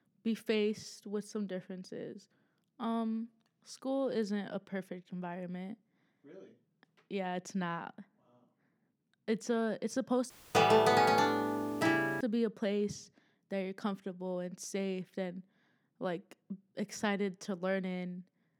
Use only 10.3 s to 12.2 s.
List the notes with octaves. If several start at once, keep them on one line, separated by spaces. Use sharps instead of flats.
A2 E3 G3 B3
A3
B3
C#4
C#4
D4
C#3 G3 E4